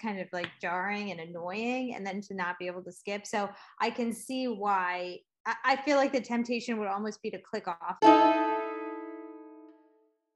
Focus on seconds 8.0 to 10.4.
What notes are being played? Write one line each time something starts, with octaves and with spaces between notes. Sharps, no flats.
D#4 E4 A4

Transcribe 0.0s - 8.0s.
kind of like jarring and annoying and then to not be able to skip so i can see why I feel like the temptation would almost be to click off